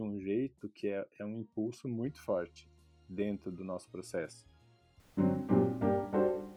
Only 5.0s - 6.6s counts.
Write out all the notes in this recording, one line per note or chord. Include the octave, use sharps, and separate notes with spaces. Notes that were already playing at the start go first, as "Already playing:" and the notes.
D3 F#3 C4
A#2 F#3 C4 G4
G3 A#3 D4 G4
G3 D4 F#4 A4 C5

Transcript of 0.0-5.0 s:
um jeito que é, é um impulso muito forte dentro do nosso processo.